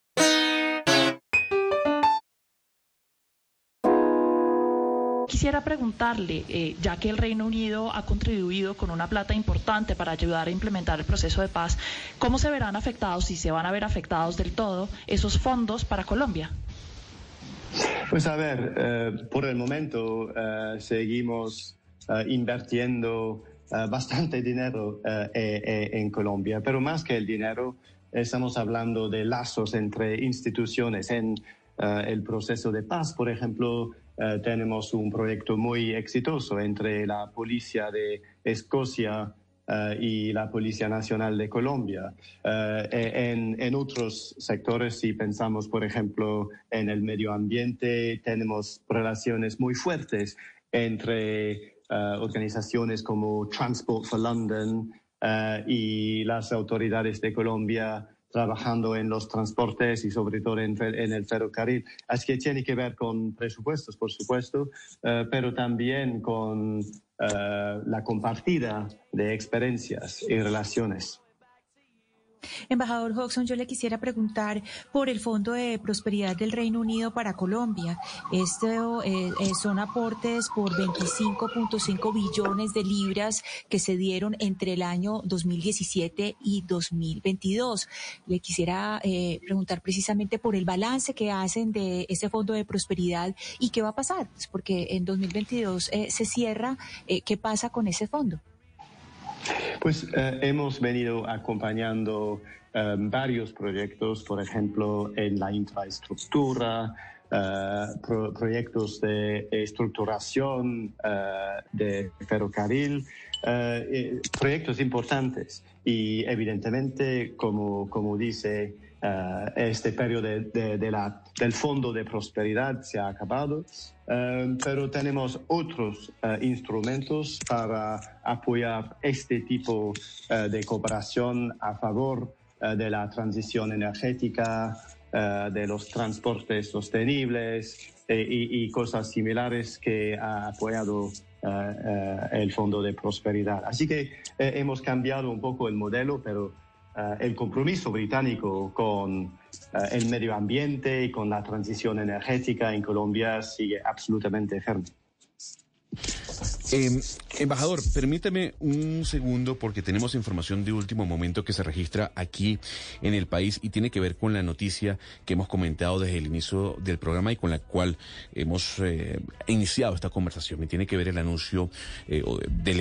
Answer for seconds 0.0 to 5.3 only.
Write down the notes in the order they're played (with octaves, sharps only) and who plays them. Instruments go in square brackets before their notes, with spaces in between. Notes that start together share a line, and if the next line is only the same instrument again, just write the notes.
[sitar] B3 D#4
C3 E4
[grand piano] D#7
G4
D5
D4
A5
[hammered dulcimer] B3 D#4 F4 G#4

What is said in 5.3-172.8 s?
quisiera preguntarle, eh, ya que el Reino Unido ha contribuido con una plata importante para ayudar a implementar el proceso de paz, ¿cómo se verán afectados si se van a ver afectados del todo esos fondos para Colombia? Pues a ver, eh, por el momento eh, seguimos uh, invirtiendo bastante dinero en Colombia, pero más que el dinero, estamos hablando de lazos entre instituciones en el proceso de paz. Por ejemplo, tenemos un proyecto muy exitoso entre la policía de Escocia, eh, y la Policía Nacional de Colombia. Eh, en, en, otros sectores, si pensamos, por ejemplo, en el medio ambiente, tenemos relaciones muy fuertes entre eh, organizaciones como Transport for London y las autoridades de Colombia trabajando en los transportes y sobre todo en, en, el ferrocarril. Así que tiene que ver con presupuestos, por supuesto, pero también con eh, la compartida de experiencias y relaciones. Embajador Hodgson, yo le quisiera preguntar por el Fondo de Prosperidad del Reino Unido para Colombia. Esto eh, eh, son aportes por 25.5 billones de libras que se dieron entre el año 2017 y 2022. Le quisiera eh, preguntar precisamente por el balance que hacen de este Fondo de Prosperidad y qué va a pasar, pues porque en 2022 se cierra. ¿Qué pasa con ese fondo? Pues eh, hemos venido acompañando eh, varios proyectos, por ejemplo, en la infraestructura, eh, proyectos de estructuración de ferrocarril, proyectos importantes. Y evidentemente, como, como dice eh, este periodo de, la, del Fondo de Prosperidad se ha acabado, eh, pero tenemos otros eh, instrumentos para apoyar este tipo de cooperación a favor de la transición energética, de los transportes sostenibles y, cosas similares que ha apoyado el Fondo de Prosperidad. Así que hemos cambiado un poco el modelo, pero el compromiso británico con eh, el medio ambiente y con la transición energética en Colombia sigue absolutamente firme. Eh, embajador, permítame un segundo porque tenemos información de último momento que se registra aquí en el país y tiene que ver con la noticia que hemos comentado desde el inicio del programa y con la cual hemos eh, iniciado esta conversación. Y tiene que ver el anuncio eh, del